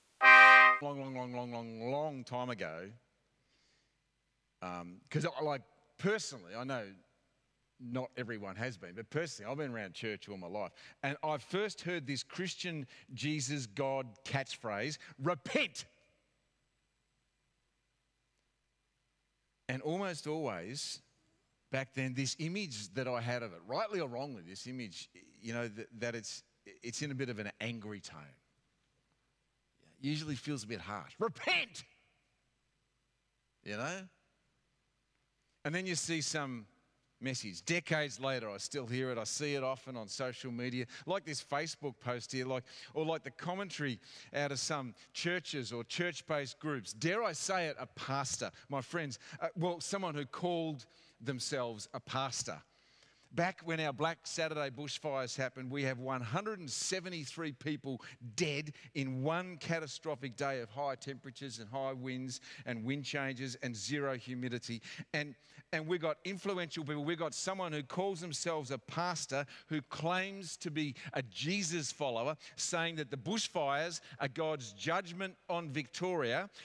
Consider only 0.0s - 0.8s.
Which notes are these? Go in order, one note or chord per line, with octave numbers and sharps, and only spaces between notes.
C4 G4 C5 D#5 G5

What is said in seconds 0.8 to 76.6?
long, long, long, long, long, long time ago. Because, um, like, personally, I know not everyone has been, but personally, I've been around church all my life. And I first heard this Christian Jesus God catchphrase repent. And almost always, back then, this image that I had of it, rightly or wrongly, this image, you know, that, that it's, it's in a bit of an angry tone. usually feels a bit harsh. Repent! You know? And then you see some message. Decades later, I still hear it. I see it often on social media, like this Facebook post here, like, or like the commentary out of some churches or church based groups. Dare I say it, a pastor. My friends, uh, well, someone who called themselves a pastor. Back when our Black Saturday bushfires happened, we have 173 people dead in one catastrophic day of high temperatures and high winds and wind changes and zero humidity. And, and we got influential people. We got someone who calls themselves a pastor who claims to be a Jesus follower, saying that the bushfires are God's judgment on Victoria